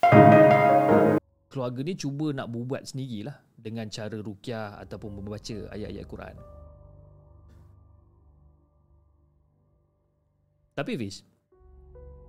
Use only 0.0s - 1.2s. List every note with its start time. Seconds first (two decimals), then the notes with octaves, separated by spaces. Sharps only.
0.03 F5
0.12 C#3 G#3 D#4 D#5
0.32 D#5
0.51 F5
0.69 C#5
0.89 G#2 G#3 D#4 A#4